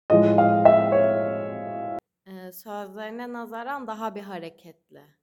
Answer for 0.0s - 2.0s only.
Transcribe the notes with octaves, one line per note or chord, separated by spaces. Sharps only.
A2 F3 G#3 D#5
F5
E5
C#5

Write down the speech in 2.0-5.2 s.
e, sözlerine nazaran daha bir hareketli.